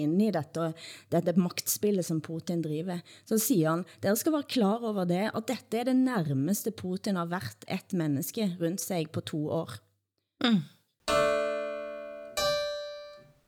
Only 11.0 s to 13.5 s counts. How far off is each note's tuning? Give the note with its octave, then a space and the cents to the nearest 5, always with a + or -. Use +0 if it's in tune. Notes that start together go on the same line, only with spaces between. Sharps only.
A3 +0 D4 +0
D5 +0 G5 +0